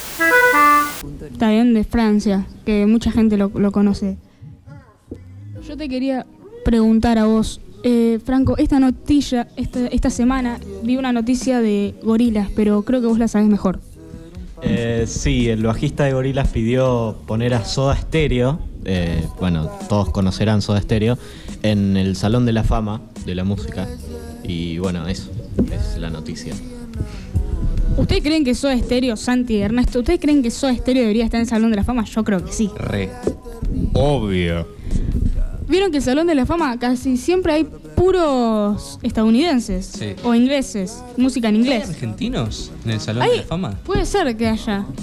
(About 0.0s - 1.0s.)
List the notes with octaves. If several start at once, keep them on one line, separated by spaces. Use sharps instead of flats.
E4
B4
B4
D4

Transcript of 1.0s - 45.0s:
también de Francia, que mucha gente lo, conoce. Yo te quería preguntar a vos, eh, Franco, esta noticia, esta, esta semana vi una noticia de gorilas, pero creo que vos la sabés mejor. Eh, sí, el bajista de Gorilas pidió poner a Soda Stereo, eh, bueno, todos conocerán Soda Stereo, en el Salón de la Fama de la Música. Y bueno, eso es la noticia. ¿Ustedes creen que Soda Stereo, Santi y Ernesto, ¿ustedes creen que Soda Stereo debería estar en el Salón de la Fama? Yo creo que sí. Re. Obvio. Vieron que el Salón de la Fama casi siempre hay puros estadounidenses Sí. o ingleses, música en ¿Hay inglés. argentinos en el Salón de la Fama? Puede ser que haya.